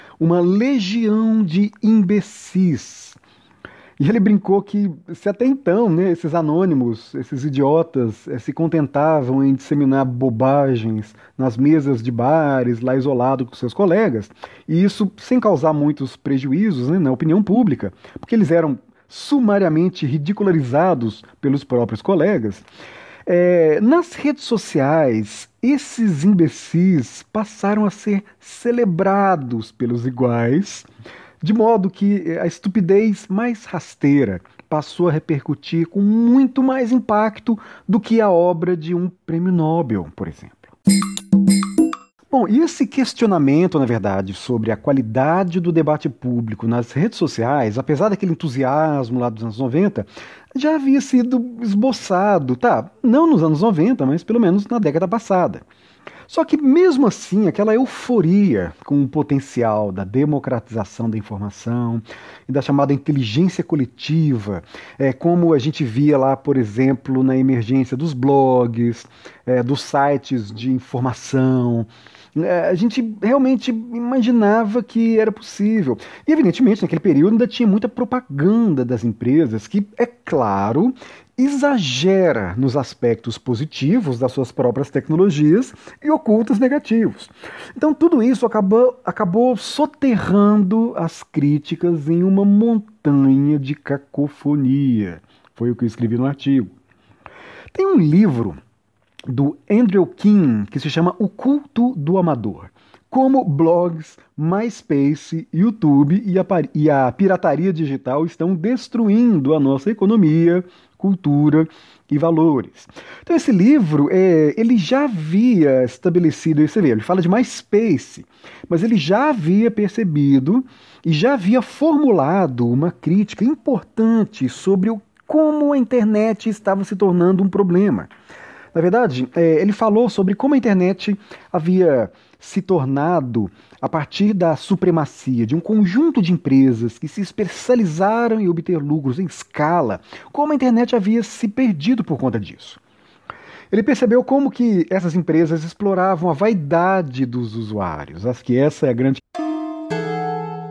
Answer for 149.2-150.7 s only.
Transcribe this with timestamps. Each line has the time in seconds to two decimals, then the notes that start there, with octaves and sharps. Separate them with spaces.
149.35 D#4 F4 E5
149.90 E3 G#4 A4 F#5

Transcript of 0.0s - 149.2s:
uma legião de imbecis E ele brincou que, se até então, né, esses anônimos, esses idiotas, eh, se contentavam em disseminar bobagens nas mesas de bares, lá isolado com seus colegas, e isso sem causar muitos prejuízos né, na opinião pública, porque eles eram sumariamente ridicularizados pelos próprios colegas. É, nas redes sociais, esses imbecis passaram a ser celebrados pelos iguais de modo que a estupidez mais rasteira passou a repercutir com muito mais impacto do que a obra de um prêmio Nobel, por exemplo. Bom, e esse questionamento, na verdade, sobre a qualidade do debate público nas redes sociais, apesar daquele entusiasmo lá dos anos 90, já havia sido esboçado, tá? Não nos anos 90, mas pelo menos na década passada. Só que, mesmo assim, aquela euforia com o potencial da democratização da informação e da chamada inteligência coletiva, é, como a gente via lá, por exemplo, na emergência dos blogs, é, dos sites de informação, é, a gente realmente imaginava que era possível. E, evidentemente, naquele período ainda tinha muita propaganda das empresas, que, é claro, exagera nos aspectos positivos das suas próprias tecnologias e oculta os negativos. Então, tudo isso acabou, acabou soterrando as críticas em uma montanha de cacofonia. Foi o que eu escrevi no artigo. Tem um livro do Andrew King que se chama O Culto do Amador como blogs, MySpace, YouTube e a, e a, pirataria digital estão destruindo a nossa economia, cultura e valores. Então esse livro, é, ele já havia estabelecido, você vê, ele fala de MySpace, mas ele já havia percebido e já havia formulado uma crítica importante sobre o, como a internet estava se tornando um problema. Na verdade, é, ele falou sobre como a internet havia se tornado, a partir da supremacia de um conjunto de empresas que se especializaram em obter lucros em escala, como a internet havia se perdido por conta disso. Ele percebeu como que essas empresas exploravam a vaidade dos usuários. Acho que essa é a grande